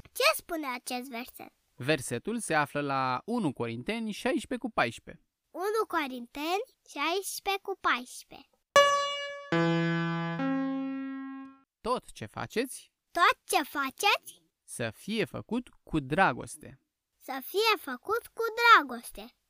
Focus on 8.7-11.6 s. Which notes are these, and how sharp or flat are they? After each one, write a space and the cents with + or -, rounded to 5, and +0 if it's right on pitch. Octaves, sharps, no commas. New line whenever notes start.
C#5 +40
E3 +20
C4 +45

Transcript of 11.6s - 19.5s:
Tot ce faceți Tot ce faceți să fie făcut cu dragoste. să fie făcut cu dragoste.